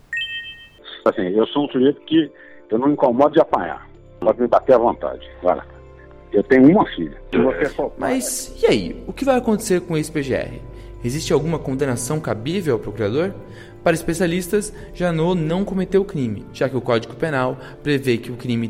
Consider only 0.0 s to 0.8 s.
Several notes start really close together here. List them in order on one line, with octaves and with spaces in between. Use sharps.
A#6 E7 G7